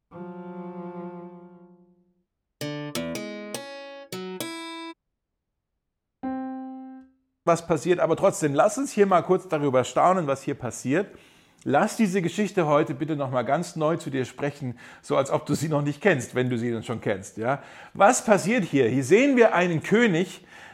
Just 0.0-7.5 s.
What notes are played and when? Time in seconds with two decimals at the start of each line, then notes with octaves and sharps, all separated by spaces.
0.11 F3 F#3
2.61 D3
2.95 E2
3.15 G#3
3.54 C#4
4.12 F#3
4.40 E4
6.23 C4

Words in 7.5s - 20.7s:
was passiert, aber trotzdem, lass uns hier mal kurz darüber staunen, was hier passiert. Lass diese Geschichte heute bitte nochmal ganz neu zu dir sprechen, so als ob du sie noch nicht kennst, wenn du sie dann schon kennst. Ja? Was passiert hier? Hier sehen wir einen König